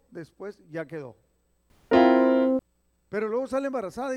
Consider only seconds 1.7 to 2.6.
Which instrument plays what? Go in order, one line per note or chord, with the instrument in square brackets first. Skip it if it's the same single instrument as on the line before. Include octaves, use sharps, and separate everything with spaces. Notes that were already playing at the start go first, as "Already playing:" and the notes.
[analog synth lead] C4 [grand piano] E4 F4 A#4